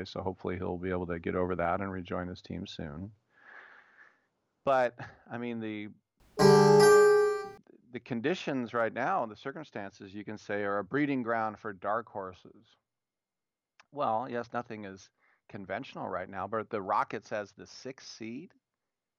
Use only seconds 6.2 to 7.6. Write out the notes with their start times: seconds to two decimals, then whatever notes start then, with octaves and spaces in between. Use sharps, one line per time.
6.39 D3 G3 G#4
6.80 G4 G5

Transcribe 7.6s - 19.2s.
the conditions right now and the circumstances you can say are a breeding ground for dark horses. Well, yes, nothing is conventional right now, but the Rockets as the sixth seed.